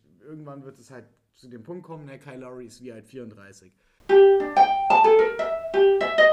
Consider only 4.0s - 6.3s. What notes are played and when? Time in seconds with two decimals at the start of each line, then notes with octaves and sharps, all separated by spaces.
4.09 G4
4.40 D4
4.56 G5
4.90 A5
5.04 A4
5.19 A#4
5.39 E5
5.74 G4
6.01 E5
6.18 D#5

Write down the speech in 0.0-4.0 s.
irgendwann wird es halt zu dem Punkt kommen, ne? Kyle Lowry ist wie halt 34.